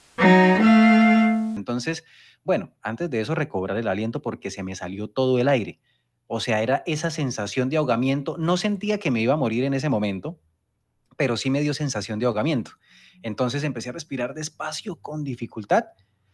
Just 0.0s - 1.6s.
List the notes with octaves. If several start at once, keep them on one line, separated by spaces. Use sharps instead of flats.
F#3 D#4
A3 F5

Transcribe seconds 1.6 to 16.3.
Entonces, bueno, antes de eso recobrar el aliento porque se me salió todo el aire. O sea, era esa sensación de ahogamiento. No sentía que me iba a morir en ese momento, pero sí me dio sensación de ahogamiento. Entonces empecé a respirar despacio, con dificultad,